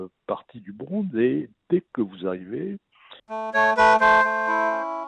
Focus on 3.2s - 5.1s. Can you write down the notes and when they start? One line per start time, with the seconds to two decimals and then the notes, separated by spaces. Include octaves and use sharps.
3.29 A3
3.54 A3 C#5
3.77 A3 B4
4.00 A3 C5
4.24 A3
4.47 E4
4.71 C#4